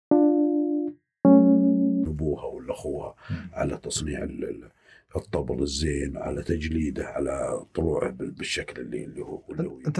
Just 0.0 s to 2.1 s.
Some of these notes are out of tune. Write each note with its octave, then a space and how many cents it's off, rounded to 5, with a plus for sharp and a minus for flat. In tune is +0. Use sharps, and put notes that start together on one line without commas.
D4 +10 F4 +0
F#3 +30 A3 +0 C#4 +0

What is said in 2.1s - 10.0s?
أبوها ولا أخوها على تصنيع الطبل الزين على تجليده على طلوعه بال- بالشكل اللي اللي هو اللي هو انت